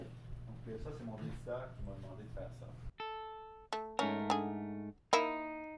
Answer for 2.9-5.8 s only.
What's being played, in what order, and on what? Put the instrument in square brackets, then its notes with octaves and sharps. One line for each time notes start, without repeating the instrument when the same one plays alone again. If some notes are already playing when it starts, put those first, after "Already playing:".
[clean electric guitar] A4
[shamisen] A3
[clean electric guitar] G#2 A3 A#4 [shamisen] C#4
[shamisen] D3 G#4
[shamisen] A#3 E4 [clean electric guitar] D#4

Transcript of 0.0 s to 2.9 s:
Donc, euh, ça, c'est mon éditeur qui m'a demandé de faire ça.